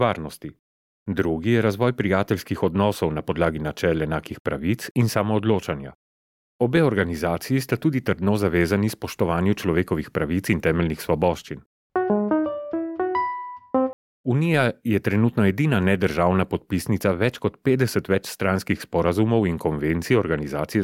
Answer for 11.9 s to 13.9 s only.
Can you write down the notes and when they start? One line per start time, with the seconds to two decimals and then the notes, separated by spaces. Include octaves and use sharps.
11.96 F#4
12.10 G#3
12.31 D#4
12.46 D5
12.73 E4
13.00 F#4
13.15 B5
13.74 C4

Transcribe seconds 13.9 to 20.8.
Unija je trenutno edina nedržavna podpisnica več kot 50 večstranskih sporazumov in konvencij Organizacije